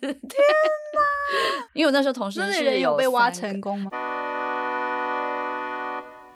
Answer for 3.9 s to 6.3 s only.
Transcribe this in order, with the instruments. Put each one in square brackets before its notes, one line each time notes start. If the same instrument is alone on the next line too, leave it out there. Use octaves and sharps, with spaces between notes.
[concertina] B3 D4 F#4 D5 D#5